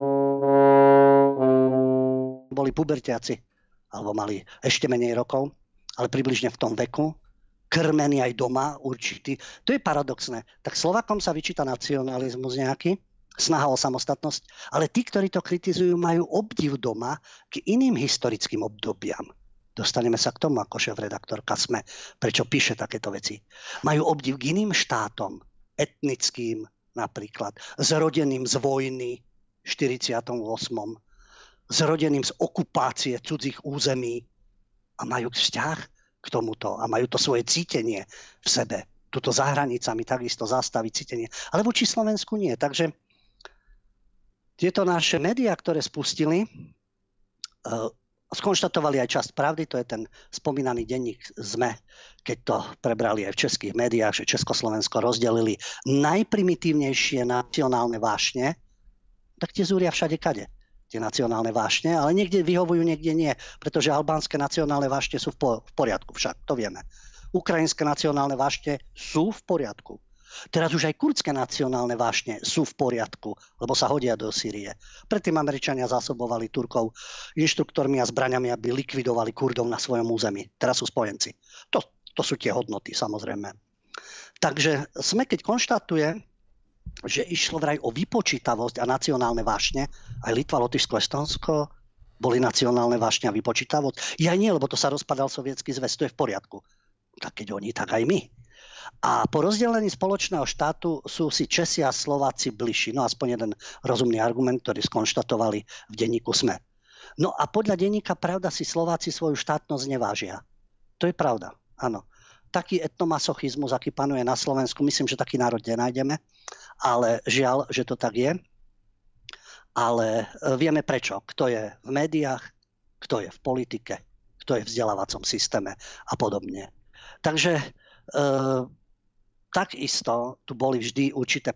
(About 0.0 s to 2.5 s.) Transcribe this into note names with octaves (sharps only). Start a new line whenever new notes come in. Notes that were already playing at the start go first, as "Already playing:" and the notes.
Already playing: C#3
C#3
C3
C3